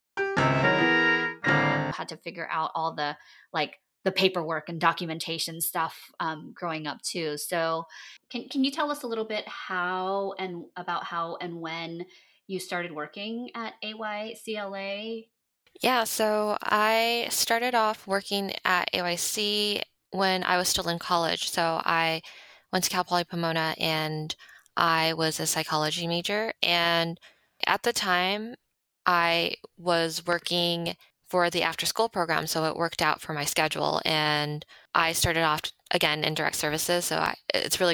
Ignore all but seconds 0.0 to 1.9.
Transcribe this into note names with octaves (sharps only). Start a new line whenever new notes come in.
G4
G#1 C#2 E5
D#3 F#3 E4 G#4 A#4
E3 B3
G#1 A2 D3 G3 A#3 A#6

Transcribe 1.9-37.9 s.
had to figure out all the like the paperwork and documentation stuff um, growing up too. So, can can you tell us a little bit how and about how and when you started working at AYCLA? Yeah, so I started off working at AYC when I was still in college. So I went to Cal Poly Pomona and I was a psychology major. And at the time, I was working for the after school program. So it worked out for my schedule. And I started off again in direct services. So I, it's really